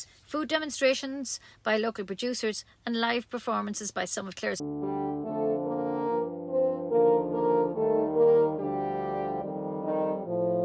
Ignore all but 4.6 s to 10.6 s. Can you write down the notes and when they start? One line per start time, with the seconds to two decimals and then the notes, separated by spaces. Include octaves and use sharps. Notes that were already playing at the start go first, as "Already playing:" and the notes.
Already playing: D2 D3
4.81 G3 G4
5.24 F2 D3 F3 A3 A4
5.66 A#3 A#4
6.08 G2 F3
6.49 C4 C5
6.91 D#2 D3 F3 A#3 A#4
7.32 A#3 A#4
7.74 D#2 D#3 G3 A3 A4
8.16 A#3 A#4
8.58 D2 D3 F3 G3 G4
9.42 F2 D#3 G3
9.84 D#3 D#4
10.25 A2 F3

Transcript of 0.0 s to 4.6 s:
food demonstrations by local producers, and live performances by some of Clare's